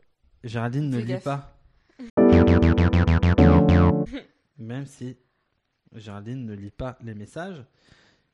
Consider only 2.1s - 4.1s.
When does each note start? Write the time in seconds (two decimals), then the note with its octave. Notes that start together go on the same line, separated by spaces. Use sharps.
2.17 G3 B3 E4 A4 D5
2.32 F2
2.47 F2
2.62 E2
2.78 F2
2.93 F2
3.07 E2
3.23 F2
3.38 E2 D3 F3 A3 C#4
3.69 F2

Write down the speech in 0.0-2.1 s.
Géraldine ne lit gaffe. pas.